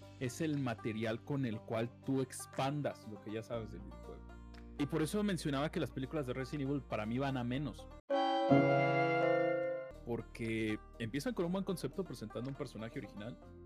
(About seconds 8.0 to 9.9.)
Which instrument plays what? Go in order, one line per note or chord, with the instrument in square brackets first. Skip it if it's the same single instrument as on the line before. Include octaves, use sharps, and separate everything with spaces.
[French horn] C#4 [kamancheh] E4 G5 [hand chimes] C#5
[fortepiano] C#3 [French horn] E3 [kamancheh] F5
[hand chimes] C5 E5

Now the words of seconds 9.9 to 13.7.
porque empiezan con un buen concepto presentando un personaje original